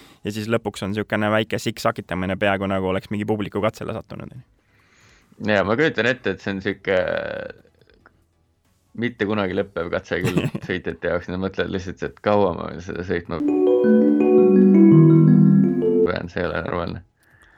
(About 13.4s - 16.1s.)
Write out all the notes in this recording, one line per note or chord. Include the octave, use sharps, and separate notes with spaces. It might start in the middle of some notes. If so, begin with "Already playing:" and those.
Already playing: D4
F#4
B4
A3
D4
F#4
G3
B3
E4
D#3
G3
B3
C4
F4
A4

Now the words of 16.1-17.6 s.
pean, see ei ole normaalne.